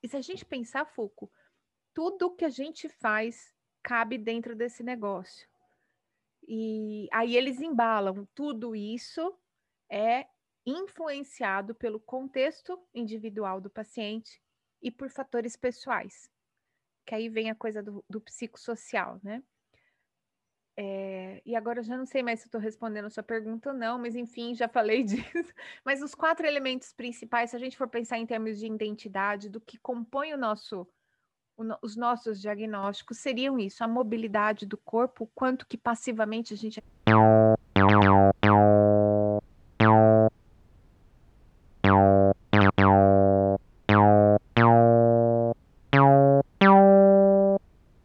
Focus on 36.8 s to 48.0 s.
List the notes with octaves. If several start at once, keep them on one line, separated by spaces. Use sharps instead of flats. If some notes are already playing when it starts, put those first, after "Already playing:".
A2
G2
G#2
G2
G#2
A2
G2
G#2
G2
G2
G#2
A#2
C#3
G3